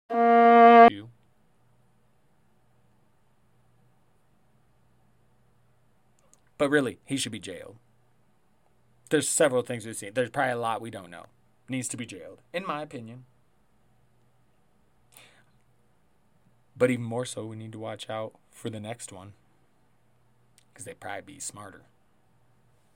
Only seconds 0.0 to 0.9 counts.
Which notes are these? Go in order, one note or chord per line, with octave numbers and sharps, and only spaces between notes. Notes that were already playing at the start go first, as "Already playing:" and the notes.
A#3